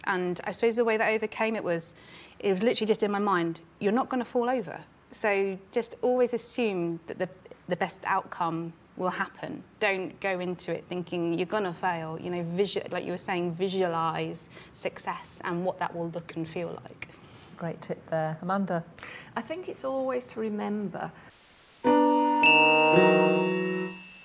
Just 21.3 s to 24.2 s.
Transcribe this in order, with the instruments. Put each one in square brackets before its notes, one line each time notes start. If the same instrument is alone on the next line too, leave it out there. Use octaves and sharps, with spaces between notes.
[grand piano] B3 D4 [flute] A#5
[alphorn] D#3 [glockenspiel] E7 F7
[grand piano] E3 F#3